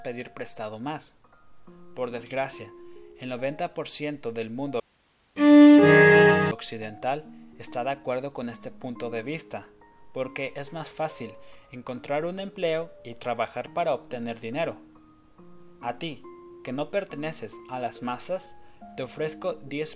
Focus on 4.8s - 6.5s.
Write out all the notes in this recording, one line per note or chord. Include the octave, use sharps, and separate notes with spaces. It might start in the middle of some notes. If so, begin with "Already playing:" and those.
D4
F#2 D#3 G#4